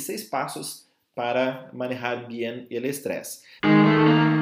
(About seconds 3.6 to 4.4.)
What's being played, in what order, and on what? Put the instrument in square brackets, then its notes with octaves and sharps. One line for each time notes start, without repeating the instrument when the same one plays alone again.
[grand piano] D#3 [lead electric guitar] G#3
[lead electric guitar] A3
[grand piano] D#3
[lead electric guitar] A#3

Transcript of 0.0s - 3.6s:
seis passos para manejar bien el estrés.